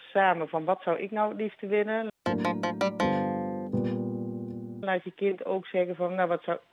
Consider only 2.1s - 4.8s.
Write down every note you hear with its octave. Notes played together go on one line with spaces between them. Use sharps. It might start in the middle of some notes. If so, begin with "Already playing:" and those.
A2 F3 F#3 A#3 D4
F3
F3
G3
G2 D3 F3 G3 B3
A#2 G3 B3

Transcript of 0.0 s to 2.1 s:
samen van wat zou ik nou het liefste willen.